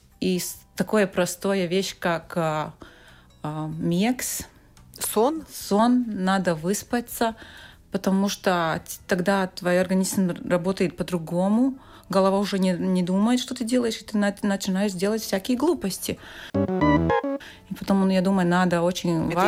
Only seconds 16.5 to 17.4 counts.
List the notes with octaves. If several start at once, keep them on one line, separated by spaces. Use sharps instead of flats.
G2 C#4
F#3
D#2 D4 B5
E2
A#4 C5 G#5
C#4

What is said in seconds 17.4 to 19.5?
И потом, я думаю, надо очень это важно...